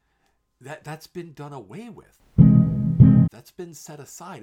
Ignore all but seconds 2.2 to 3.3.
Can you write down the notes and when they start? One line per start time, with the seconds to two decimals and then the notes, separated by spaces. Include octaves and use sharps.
2.38 C3 E3 G#3 C4
3.00 C3 E3 G#3 C4